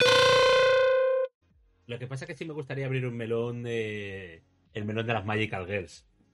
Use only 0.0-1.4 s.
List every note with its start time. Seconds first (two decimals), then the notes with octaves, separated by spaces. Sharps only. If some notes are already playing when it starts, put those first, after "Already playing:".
0.01 B4 C5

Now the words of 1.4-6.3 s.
lo que pasa es que sí me gustaría abrir un melón de... El melón de las Magical Girls.